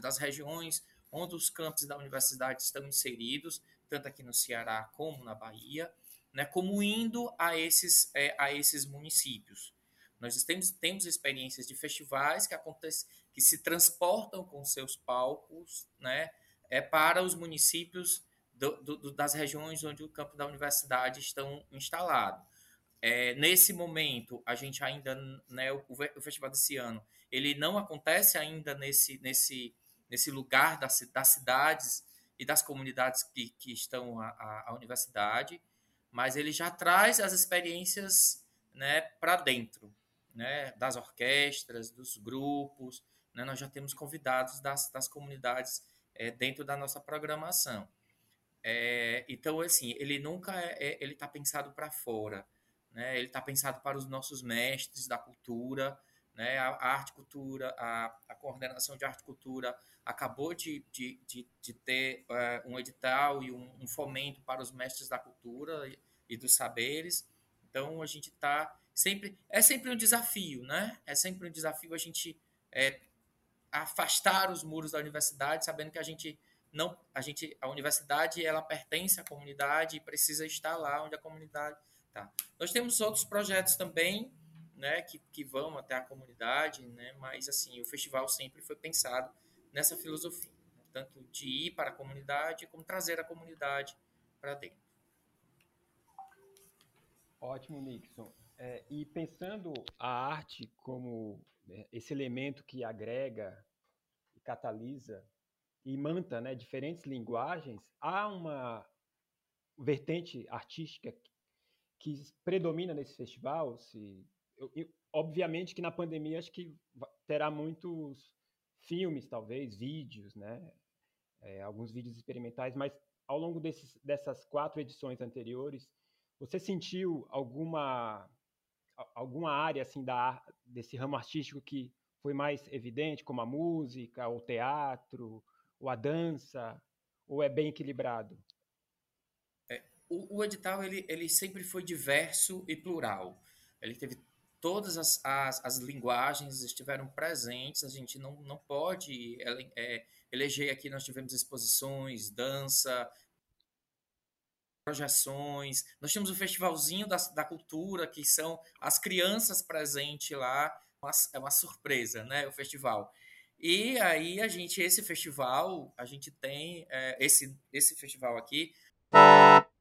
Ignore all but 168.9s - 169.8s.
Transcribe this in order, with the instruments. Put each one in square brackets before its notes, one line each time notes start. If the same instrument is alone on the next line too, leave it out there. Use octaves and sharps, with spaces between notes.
[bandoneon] D3 G3 A4 B4 E5 A#5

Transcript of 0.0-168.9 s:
das regiões onde os campos da universidade estão inseridos, tanto aqui no Ceará como na Bahia, né, como indo a esses, é, a esses municípios. Nós temos, temos experiências de festivais que, acontece, que se transportam com seus palcos né, é, para os municípios do, do, das regiões onde o campo da universidade estão instalados. É, nesse momento, a gente ainda, né, o, o, festival desse ano, ele não acontece ainda nesse, nesse, nesse lugar das, das cidades e das comunidades que, que estão à, universidade, mas ele já traz as experiências né, para dentro, né, das orquestras, dos grupos, né, nós já temos convidados das, das comunidades é, dentro da nossa programação. É, então, assim, ele nunca é, é ele está pensado para fora, né? Ele está pensado para os nossos mestres da cultura, né? A, a arte cultura, a, a coordenação de arte cultura acabou de, de, de, de ter é, um edital e um, um, fomento para os mestres da cultura e, e dos saberes. Então, a gente está sempre é sempre um desafio, né? É sempre um desafio a gente é, afastar os muros da universidade, sabendo que a gente não, a gente, a universidade ela pertence à comunidade e precisa estar lá onde a comunidade está. Nós temos outros projetos também, né, que, que vão até a comunidade, né, mas assim o festival sempre foi pensado nessa filosofia, né, tanto de ir para a comunidade como trazer a comunidade para dentro. Ótimo, Nixon. É, e pensando a arte como né, esse elemento que agrega catalisa e manta né, diferentes linguagens, há uma vertente artística que predomina nesse festival. Se, eu, eu, obviamente que na pandemia acho que terá muitos filmes, talvez, vídeos, né? É, alguns vídeos experimentais, mas ao longo desses, dessas quatro edições anteriores, você sentiu alguma alguma área assim da desse ramo artístico que foi mais evidente, como a música, o teatro, ou a dança, ou é bem equilibrado? É, o, o, edital ele, ele sempre foi diverso e plural. Ele teve todas as, as, as linguagens estiveram presentes. A gente não, não pode é, eleger aqui. Nós tivemos exposições, dança, projeções. Nós tínhamos o festivalzinho da, da cultura, que são as crianças presentes lá. Uma, é uma surpresa, né? O festival. E aí a gente, esse festival, a gente tem é, esse, esse festival aqui,